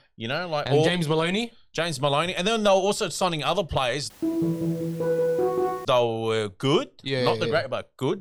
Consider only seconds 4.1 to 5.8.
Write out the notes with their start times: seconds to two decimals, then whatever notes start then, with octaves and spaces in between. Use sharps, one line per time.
4.22 E4
4.42 E3
4.61 E3
4.80 E3
5.00 B4
5.19 B4
5.39 F#4
5.58 F#4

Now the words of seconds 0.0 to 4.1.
You know, like And or James Maloney. James Maloney, and then they were also signing other players.